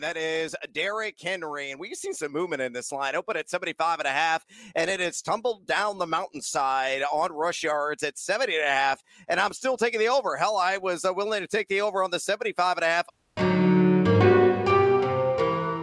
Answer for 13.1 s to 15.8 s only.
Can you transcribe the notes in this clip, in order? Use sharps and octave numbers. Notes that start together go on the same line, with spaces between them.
D3 F#3 D#4
G#2 A#3
G3 B3 F#4
B2 G4
C3
E3 A#4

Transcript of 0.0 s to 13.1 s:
That is Derrick Henry. And we've seen some movement in this line. Open at 75 and a half, and it has tumbled down the mountainside on rush yards at 70 and a half. And I'm still taking the over. Hell, I was uh, willing to take the over on the 75 and a half